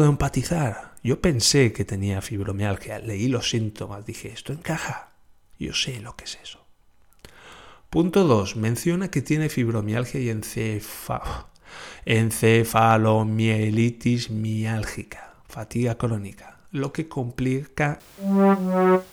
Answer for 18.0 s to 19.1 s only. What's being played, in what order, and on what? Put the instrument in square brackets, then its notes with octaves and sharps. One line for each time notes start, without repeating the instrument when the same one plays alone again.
[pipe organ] G3
F#3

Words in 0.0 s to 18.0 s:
empatizar. Yo pensé que tenía fibromialgia, leí los síntomas, dije, esto encaja. Yo sé lo que es eso. Punto 2. Menciona que tiene fibromialgia y encefalo encefalomielitis miálgica, fatiga crónica, lo que complica